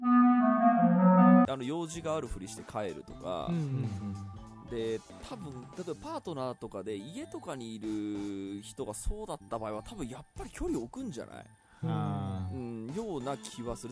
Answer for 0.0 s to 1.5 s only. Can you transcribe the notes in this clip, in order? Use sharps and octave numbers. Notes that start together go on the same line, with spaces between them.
B3
B3
A3
A#3
F3
F#3
B3